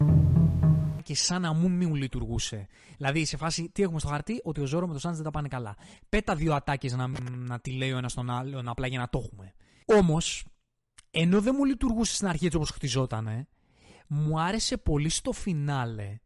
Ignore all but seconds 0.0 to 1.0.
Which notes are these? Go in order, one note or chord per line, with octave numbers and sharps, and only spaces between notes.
D3
G1 F2 C3 D#3
E3
D#3